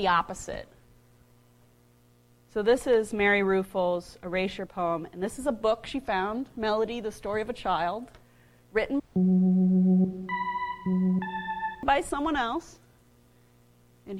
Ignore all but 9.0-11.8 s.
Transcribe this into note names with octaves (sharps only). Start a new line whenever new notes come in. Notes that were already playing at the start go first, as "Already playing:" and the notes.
F#3
B5
F#3
A5